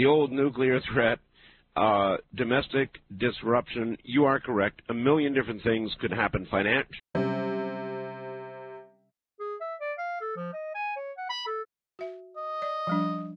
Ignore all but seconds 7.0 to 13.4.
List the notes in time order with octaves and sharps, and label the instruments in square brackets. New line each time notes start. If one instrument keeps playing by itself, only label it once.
[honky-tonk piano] C3 [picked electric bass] F#3 G3 C#4
[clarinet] G#4
E5
D5
F5
A4
F3
D#5
G#5
C#5
F#5
B5
A4
[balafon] F#4 E5
[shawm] D#5
[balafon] D5
F3 G3 D4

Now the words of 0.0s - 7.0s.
old nuclear threat, uh, domestic disruption. You are correct. A million different things could happen. Finan-